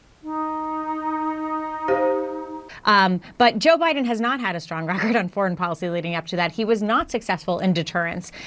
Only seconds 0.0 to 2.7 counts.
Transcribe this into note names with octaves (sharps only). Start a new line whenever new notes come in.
D#4
G4 C5 F5